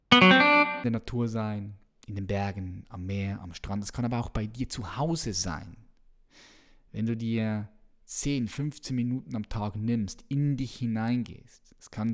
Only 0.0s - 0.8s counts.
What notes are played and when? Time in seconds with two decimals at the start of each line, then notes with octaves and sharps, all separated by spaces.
0.12 B3
0.22 F#3
0.31 C4
0.40 D4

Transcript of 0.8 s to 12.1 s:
der Natur sein, in den Bergen, am Meer, am Strand, das kann aber auch bei dir zu Hause sein. Wenn du dir 10, 15 Minuten am Tag nimmst, in dich hineingehst. Das kann